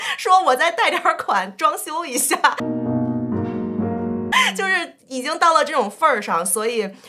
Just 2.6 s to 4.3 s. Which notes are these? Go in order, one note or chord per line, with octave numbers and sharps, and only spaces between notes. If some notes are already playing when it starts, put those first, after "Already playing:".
Already playing: B2 A#3 D#4
B2 A#3 D#4
G#2 F#3 A#3
G#2 F#3 A#3